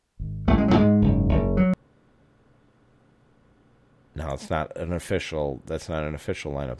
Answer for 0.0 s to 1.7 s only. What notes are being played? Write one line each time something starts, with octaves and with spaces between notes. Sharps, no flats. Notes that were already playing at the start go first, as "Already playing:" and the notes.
G#1
A1 A3
G#3
F#3
G#2 G#3
F#1
F#1
F#3